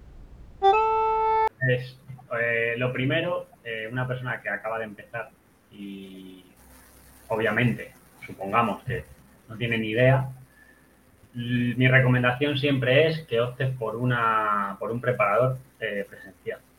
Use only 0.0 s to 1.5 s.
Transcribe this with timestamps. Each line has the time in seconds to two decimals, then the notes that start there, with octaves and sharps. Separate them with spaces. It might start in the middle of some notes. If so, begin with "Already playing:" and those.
0.63 G4
0.73 A4